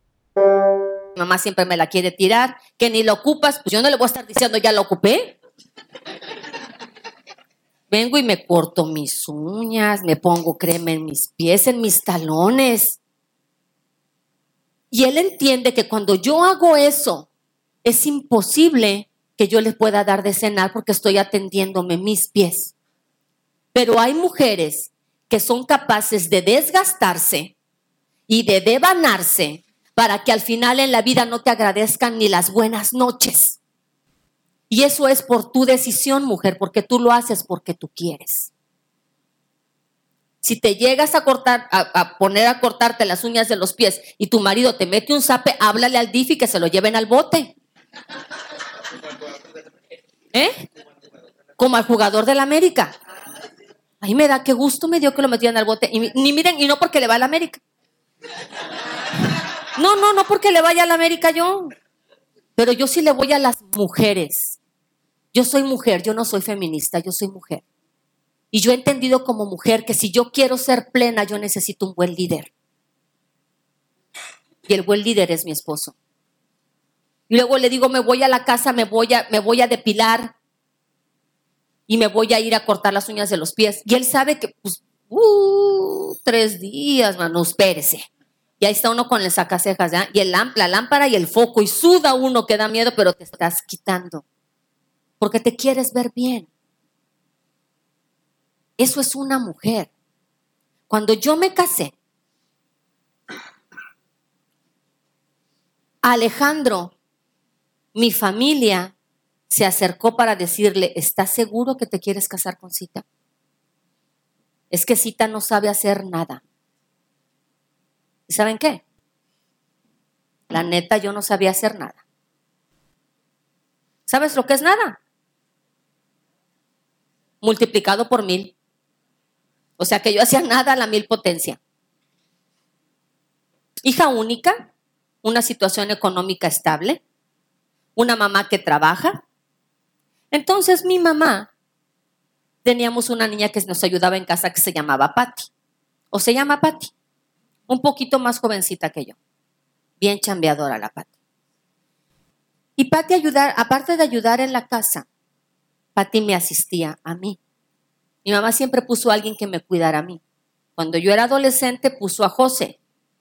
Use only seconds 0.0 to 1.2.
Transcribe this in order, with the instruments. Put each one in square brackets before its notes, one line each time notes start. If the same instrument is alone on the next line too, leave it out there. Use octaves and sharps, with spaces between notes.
[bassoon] G3